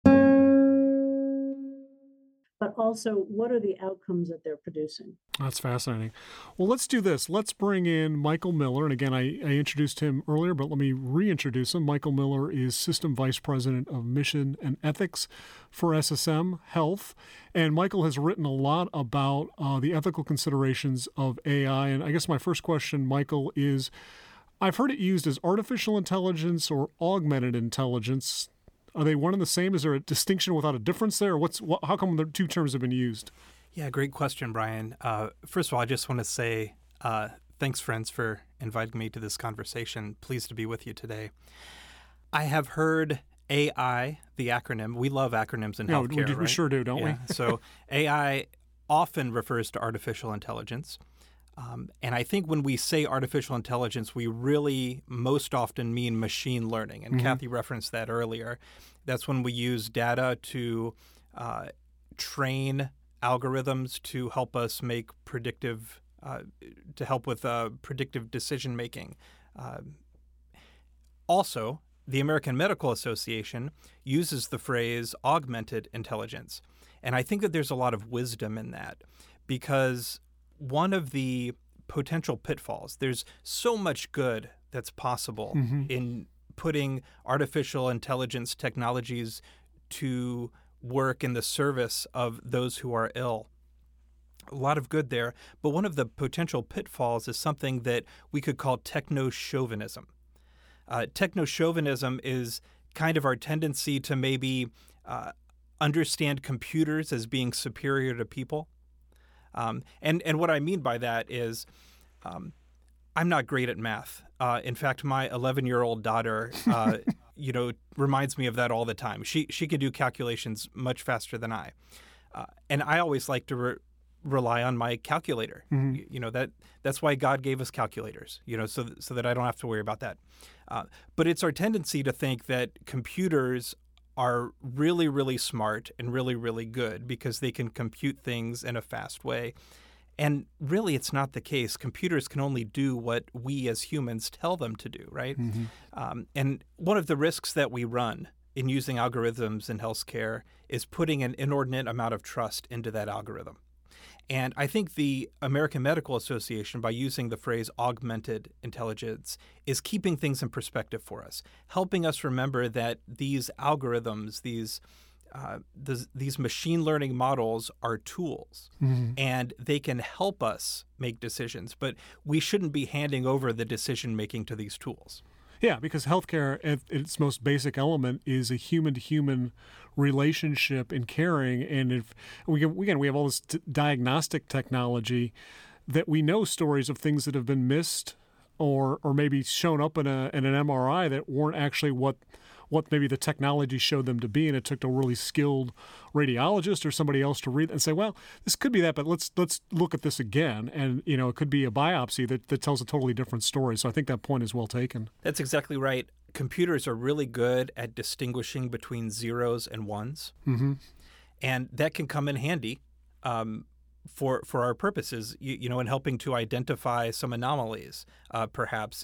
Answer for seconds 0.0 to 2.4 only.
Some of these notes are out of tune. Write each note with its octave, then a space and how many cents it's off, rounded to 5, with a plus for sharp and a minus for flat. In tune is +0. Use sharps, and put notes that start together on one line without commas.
C#4 -35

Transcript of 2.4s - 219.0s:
but also what are the outcomes that they're producing. That's fascinating. Well, let's do this. Let's bring in Michael Miller. And again, I, I, introduced him earlier, but let me reintroduce him. Michael Miller is System Vice President of Mission and Ethics for SSM Health. And Michael has written a lot about uh, the ethical considerations of AI. And I guess my first question, Michael, is I've heard it used as artificial intelligence or augmented intelligence. Are they one and the same? Is there a distinction without a difference there? What's what, how come the two terms have been used? Yeah, great question, Brian. Uh, first of all, I just want to say uh, thanks, friends, for inviting me to this conversation. Pleased to be with you today. I have heard AI, the acronym. We love acronyms in yeah, healthcare. We, do, right? we sure do, don't yeah. we? so AI often refers to artificial intelligence. Um, and I think when we say artificial intelligence, we really most often mean machine learning. And mm-hmm. Kathy referenced that earlier. That's when we use data to uh, train algorithms to help us make predictive, uh, to help with uh, predictive decision making. Um, also, the American Medical Association uses the phrase augmented intelligence. And I think that there's a lot of wisdom in that because one of the potential pitfalls. There's so much good that's possible mm-hmm. in putting artificial intelligence technologies to work in the service of those who are ill. A lot of good there, but one of the potential pitfalls is something that we could call techno chauvinism. Uh, techno chauvinism is kind of our tendency to maybe uh, understand computers as being superior to people um, and and what I mean by that is, um, I'm not great at math. Uh, in fact, my 11 year old daughter, uh, you know, reminds me of that all the time. She she can do calculations much faster than I, uh, and I always like to. Re- rely on my calculator. Mm-hmm. You, you, know that that's why God gave us calculators. You know, so so that I don't have to worry about that. Uh, but it's our tendency to think that computers are really, really smart and really, really good because they can compute things in a fast way. And really, it's not the case. Computers can only do what we as humans tell them to do, right? Mm-hmm. Um, and one of the risks that we run in using algorithms in healthcare is putting an inordinate amount of trust into that algorithm. And I think the American Medical Association, by using the phrase augmented intelligence, is keeping things in perspective for us, helping us remember that these algorithms, these uh, the, these machine learning models are tools mm-hmm. and they can help us make decisions, but we shouldn't be handing over the decision making to these tools. Yeah, because healthcare at its most basic element is a human to human relationship and caring. And if we again we have all this t- diagnostic technology that we know stories of things that have been missed or or maybe shown up in a in an MRI that weren't actually what what maybe the technology showed them to be, and it took a really skilled radiologist or somebody else to read and say, well, this could be that, but let's let's look at this again, and you know, it could be a biopsy that, that tells a totally different story. So I think that point is well taken. That's exactly right. Computers are really good at distinguishing between zeros and ones, mm-hmm. and that can come in handy. Um, for for our purposes, you, you, know, in helping to identify some anomalies, uh, perhaps